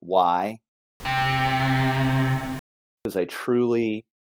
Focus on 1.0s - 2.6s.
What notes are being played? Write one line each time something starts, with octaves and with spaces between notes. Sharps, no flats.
C3